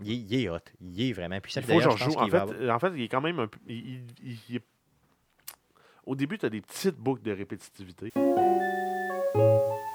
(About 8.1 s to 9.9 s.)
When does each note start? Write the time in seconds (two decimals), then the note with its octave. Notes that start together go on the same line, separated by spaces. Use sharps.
8.16 C#4 F4
8.37 G3 F#4 F#5
8.60 A6
9.10 C#5
9.34 A2 G#4 C#5
9.70 A5